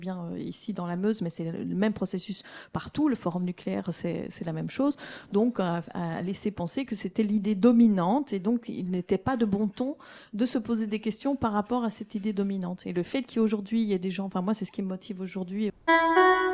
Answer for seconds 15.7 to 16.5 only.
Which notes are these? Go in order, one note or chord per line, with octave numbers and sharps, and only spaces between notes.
E4
F#4